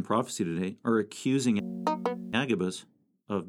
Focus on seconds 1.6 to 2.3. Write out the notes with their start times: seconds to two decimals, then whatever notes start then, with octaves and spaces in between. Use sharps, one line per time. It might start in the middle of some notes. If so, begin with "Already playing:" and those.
Already playing: F#3 A#3
1.87 D#4
2.06 B3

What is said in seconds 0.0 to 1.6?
prophecy today, are accusing